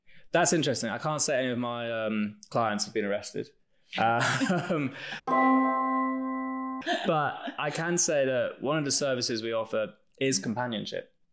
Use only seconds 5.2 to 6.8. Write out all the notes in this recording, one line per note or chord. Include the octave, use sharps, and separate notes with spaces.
C4 E5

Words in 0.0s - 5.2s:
that's interesting i can't say any of my um, clients have been arrested um,